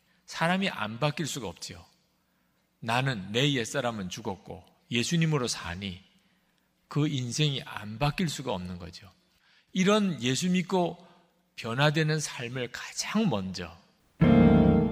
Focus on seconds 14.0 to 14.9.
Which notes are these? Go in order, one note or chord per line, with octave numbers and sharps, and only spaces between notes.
C2 F#2 D#3 E3 A3 A#3 C5